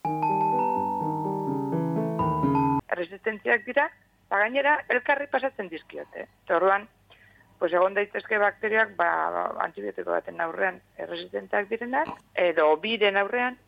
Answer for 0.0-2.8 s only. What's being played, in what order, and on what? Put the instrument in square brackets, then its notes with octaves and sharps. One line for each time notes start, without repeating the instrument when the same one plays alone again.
[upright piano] D#3 [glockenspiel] G#5
[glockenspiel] A5
[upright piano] G3
[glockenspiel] A5
[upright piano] B3
[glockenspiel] A#5
[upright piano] G2
D#3
G3
C#3
E3
A3
[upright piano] D#2 [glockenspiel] B5
[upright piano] C#3
[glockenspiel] A5